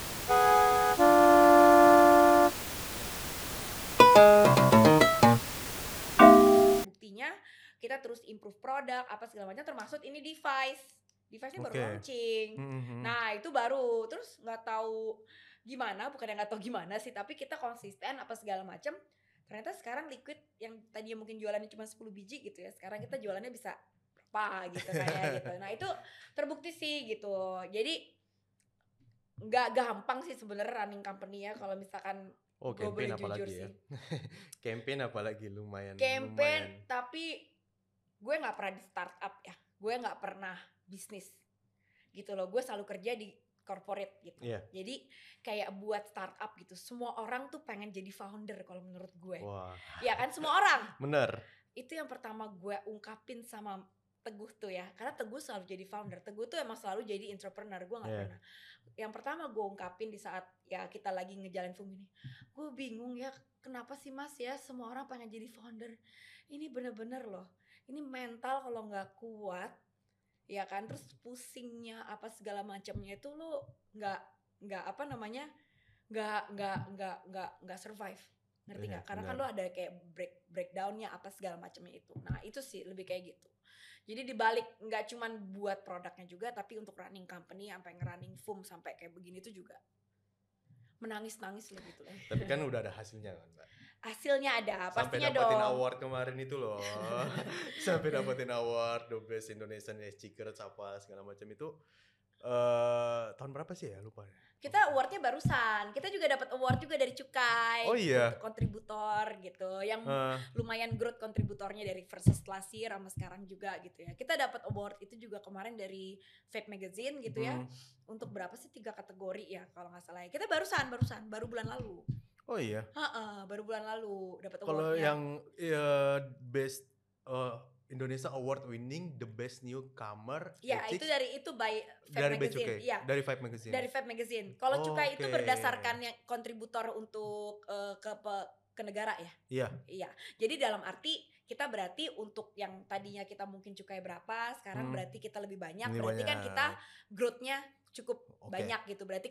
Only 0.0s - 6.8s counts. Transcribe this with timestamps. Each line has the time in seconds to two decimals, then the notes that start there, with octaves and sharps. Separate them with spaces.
0.29 G#4 B4 F#5 G#5
0.99 D4 F4
4.00 B4
4.15 G#3
4.45 C2
4.57 C2
4.72 A2
4.85 D#3
5.01 E5
5.23 A#2
6.19 A3 B3 D#4 G4 E5 F5 D6